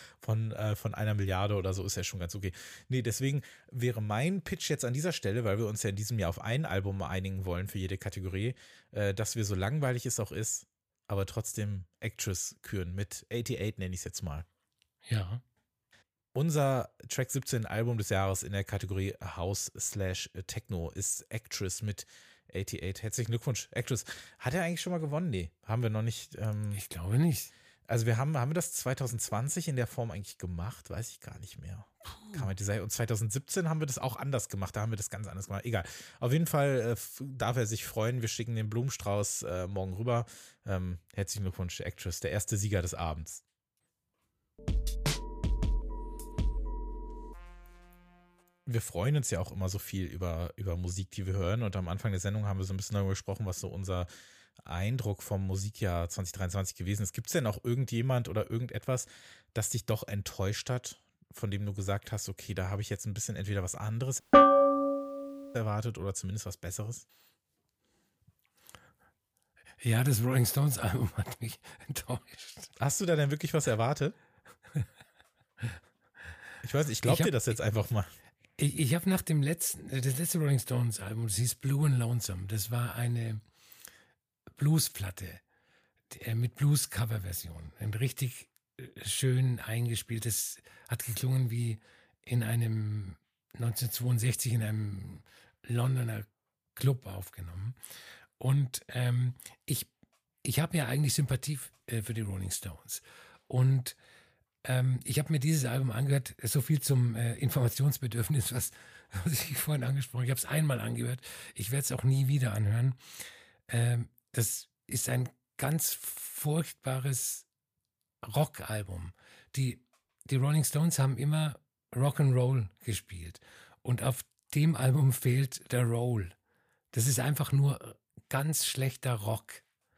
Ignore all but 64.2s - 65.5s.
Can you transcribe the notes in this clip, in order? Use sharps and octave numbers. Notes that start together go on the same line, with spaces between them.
C#4 C#5 D6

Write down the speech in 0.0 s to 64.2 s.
von, äh, von einer Milliarde oder so, ist ja schon ganz okay. Nee, deswegen wäre mein Pitch jetzt an dieser Stelle, weil wir uns ja in diesem Jahr auf ein Album einigen wollen für jede Kategorie, äh, dass wir so langweilig es auch ist, aber trotzdem Actress küren mit 88 nenne ich es jetzt mal. Ja. Unser Track 17 Album des Jahres in der Kategorie House slash Techno ist Actress mit 88. Herzlichen Glückwunsch, Actress. Hat er eigentlich schon mal gewonnen? Nee, haben wir noch nicht. Ähm, ich glaube nicht. Also wir haben, haben wir das 2020 in der Form eigentlich gemacht? Weiß ich gar nicht mehr. Kann man die Und 2017 haben wir das auch anders gemacht. Da haben wir das ganz anders gemacht. Egal. Auf jeden Fall äh, darf er sich freuen. Wir schicken den Blumenstrauß äh, morgen rüber. Ähm, herzlichen Glückwunsch, Actress, der erste Sieger des Abends. Wir freuen uns ja auch immer so viel über, über Musik, die wir hören. Und am Anfang der Sendung haben wir so ein bisschen darüber gesprochen, was so unser Eindruck vom Musikjahr 2023 gewesen ist. Gibt es denn auch irgendjemand oder irgendetwas, das dich doch enttäuscht hat, von dem du gesagt hast, okay, da habe ich jetzt ein bisschen entweder was anderes